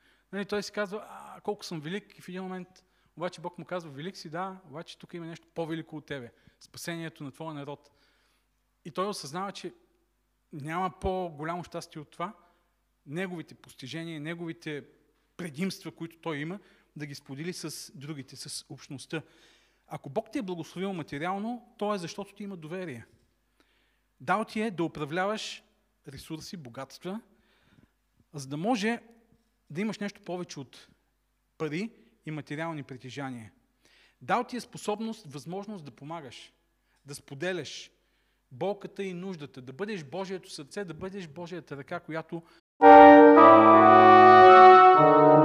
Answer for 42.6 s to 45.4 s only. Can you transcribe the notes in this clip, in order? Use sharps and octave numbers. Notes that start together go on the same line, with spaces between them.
D4 A#4 G5
A2 E4 D6 D#6
F#4
E6
D3 D#3 D#4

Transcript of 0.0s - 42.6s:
Нали, той си казва, а, колко съм велик и в един момент обаче Бог му казва, велик си, да, обаче тук има нещо по-велико от тебе. Спасението на твоя народ. И той осъзнава, че няма по-голямо щастие от това, неговите постижения, неговите предимства, които той има, да ги сподели с другите, с общността. Ако Бог ти е благословил материално, то е защото ти има доверие. Дал ти е да управляваш ресурси, богатства, за да може да имаш нещо повече от пари и материални притежания. Дал ти е способност, възможност да помагаш, да споделяш болката и нуждата, да бъдеш Божието сърце, да бъдеш Божията ръка, която